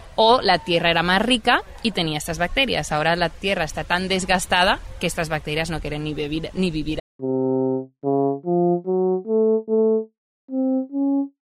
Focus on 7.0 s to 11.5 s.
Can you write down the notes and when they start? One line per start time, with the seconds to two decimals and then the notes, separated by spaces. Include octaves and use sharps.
7.22 C3
8.04 C#3
8.46 F3
8.87 F#3
9.28 A3
9.69 A3
10.51 C4
10.92 C#4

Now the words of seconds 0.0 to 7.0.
O la tierra era más rica y tenía estas bacterias. Ahora la tierra está tan desgastada que estas bacterias no quieren ni, vivir ni vivir